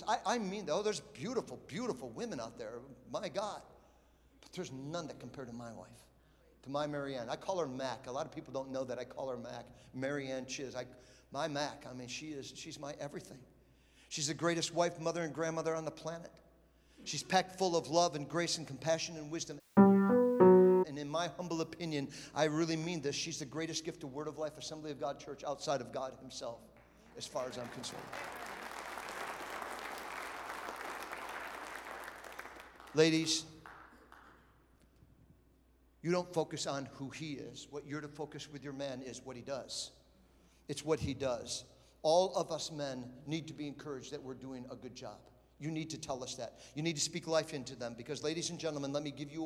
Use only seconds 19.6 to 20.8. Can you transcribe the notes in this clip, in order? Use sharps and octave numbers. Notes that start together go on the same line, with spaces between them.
G3
B3
F#3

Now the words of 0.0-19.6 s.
I, I mean, oh, there's beautiful, beautiful women out there. My God. But there's none that compare to my wife, to my Marianne. I call her Mac. A lot of people don't know that I call her Mac. Marianne Chiz. I, my Mac, I mean, she is, she's my everything. She's the greatest wife, mother, and grandmother on the planet. She's packed full of love and grace and compassion and wisdom.